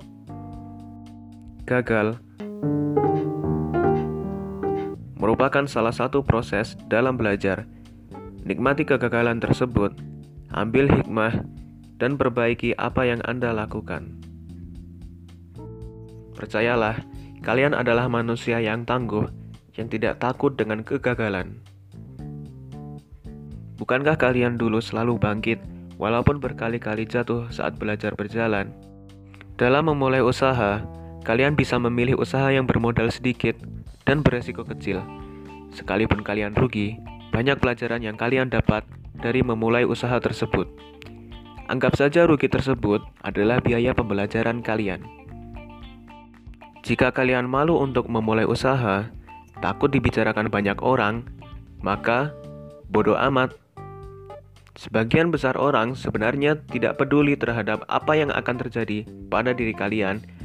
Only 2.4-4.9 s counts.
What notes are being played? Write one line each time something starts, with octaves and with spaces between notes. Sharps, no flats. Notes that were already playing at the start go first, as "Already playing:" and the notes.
Already playing: G#3
D3
G#4
D#3 G4
D#2
F4
D#2 G4
G3
D#3 G4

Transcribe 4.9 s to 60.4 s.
merupakan salah satu proses dalam belajar. Nikmati kegagalan tersebut, ambil hikmah, dan perbaiki apa yang Anda lakukan. Percayalah, kalian adalah manusia yang tangguh, yang tidak takut dengan kegagalan. Bukankah kalian dulu selalu bangkit, walaupun berkali-kali jatuh saat belajar berjalan? Dalam memulai usaha, kalian bisa memilih usaha yang bermodal sedikit dan beresiko kecil. Sekalipun kalian rugi, banyak pelajaran yang kalian dapat dari memulai usaha tersebut. Anggap saja rugi tersebut adalah biaya pembelajaran kalian. Jika kalian malu untuk memulai usaha, takut dibicarakan banyak orang, maka bodoh amat. Sebagian besar orang sebenarnya tidak peduli terhadap apa yang akan terjadi pada diri kalian